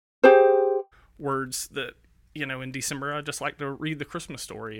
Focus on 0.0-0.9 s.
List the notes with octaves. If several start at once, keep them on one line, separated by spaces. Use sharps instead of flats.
G4 G#4 C5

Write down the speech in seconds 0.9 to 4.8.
words that you know in December I just like to read the Christmas story.